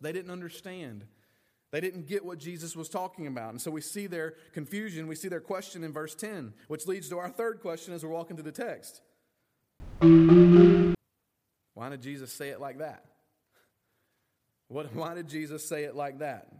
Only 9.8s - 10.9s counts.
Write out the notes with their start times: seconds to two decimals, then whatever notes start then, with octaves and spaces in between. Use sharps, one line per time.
10.01 E3 E4
10.29 F3 F4
10.52 F4
10.56 G3 G4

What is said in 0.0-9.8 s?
They didn't understand They didn't get what Jesus was talking about. And so we see their confusion. We see their question in verse 10, which leads to our third question as we're walking through the text.